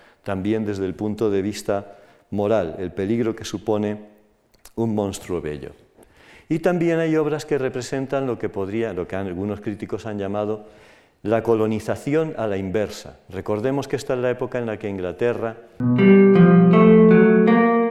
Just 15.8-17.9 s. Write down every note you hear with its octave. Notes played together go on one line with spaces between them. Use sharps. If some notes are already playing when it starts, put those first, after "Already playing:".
Already playing: B2
G3
F3
A3
F#3
A#3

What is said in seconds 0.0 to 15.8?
también desde el punto de vista moral, el peligro que supone un monstruo bello. Y también hay obras que representan lo que podría, lo que algunos críticos han llamado la colonización a la inversa. Recordemos que esta es la época en la que Inglaterra,